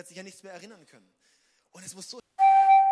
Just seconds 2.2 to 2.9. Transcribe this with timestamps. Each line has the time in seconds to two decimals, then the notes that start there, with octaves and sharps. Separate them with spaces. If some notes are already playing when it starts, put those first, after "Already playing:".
2.40 G5